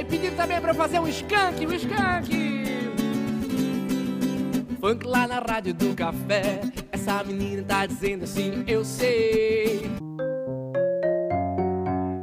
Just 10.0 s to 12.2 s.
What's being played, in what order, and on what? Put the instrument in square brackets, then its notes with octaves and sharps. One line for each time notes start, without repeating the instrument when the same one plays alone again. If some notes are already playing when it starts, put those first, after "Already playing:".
Already playing: [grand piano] D#3
[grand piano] C4 [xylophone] C5
[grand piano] C3
[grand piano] F3 [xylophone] C#5
[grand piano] F3 [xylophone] D#5
[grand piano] F#2 [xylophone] F5
[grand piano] F#3 [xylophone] F#5
[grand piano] F#2 [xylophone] F#5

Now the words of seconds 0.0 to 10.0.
E pedindo também pra fazer um skunk, um skunk. Funk lá na rádio do café. Essa menina tá dizendo assim, eu sei.